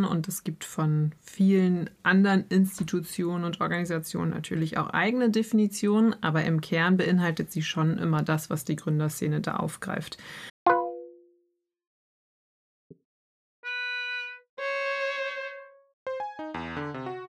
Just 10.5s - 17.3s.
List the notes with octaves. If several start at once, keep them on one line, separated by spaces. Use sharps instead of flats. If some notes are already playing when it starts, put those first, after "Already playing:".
F4 B4
B4
C5 C#5
C5
G#5
D#4
E2
D3
C3
F#4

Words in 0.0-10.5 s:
und es gibt von vielen anderen Institutionen und Organisationen natürlich auch eigene Definitionen, aber im Kern beinhaltet sie schon immer das, was die Gründerszene da aufgreift.